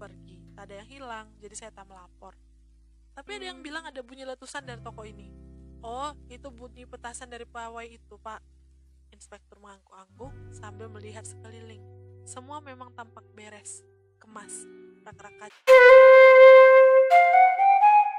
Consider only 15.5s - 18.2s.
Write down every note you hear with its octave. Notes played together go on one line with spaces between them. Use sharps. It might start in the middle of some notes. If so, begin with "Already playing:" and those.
C5
B4
C5
F5
F#5
G5
G#5